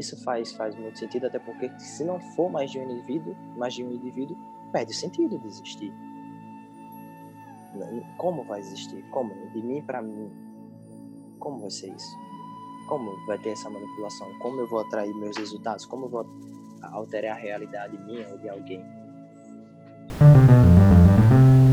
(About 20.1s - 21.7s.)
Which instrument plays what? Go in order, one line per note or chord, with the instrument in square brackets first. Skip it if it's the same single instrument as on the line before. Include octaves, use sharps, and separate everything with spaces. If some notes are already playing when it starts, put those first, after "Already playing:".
[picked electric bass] D3
C3
B2
F2
G2
F2
G2
A2
C3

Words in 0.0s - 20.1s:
isso faz, faz muito sentido, até porque se não for mais de um indivíduo, mais de um indivíduo, perde sentido de existir. Como vai existir? Como? De mim para mim. Como vai ser isso? Como vai ter essa manipulação? Como eu vou atrair meus resultados? Como eu vou alterar a realidade minha ou de alguém?